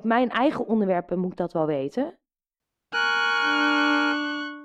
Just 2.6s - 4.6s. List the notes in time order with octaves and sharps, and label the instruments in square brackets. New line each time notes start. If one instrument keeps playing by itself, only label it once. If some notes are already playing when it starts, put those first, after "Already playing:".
[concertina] A#4 G#5 [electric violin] C#6 F#6
[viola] D4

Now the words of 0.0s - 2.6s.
mijn eigen onderwerpen moet ik dat wel weten.